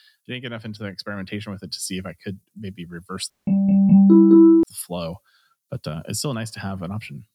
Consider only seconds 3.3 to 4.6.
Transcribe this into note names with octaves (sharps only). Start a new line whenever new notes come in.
G3
G3
G3
E4
E4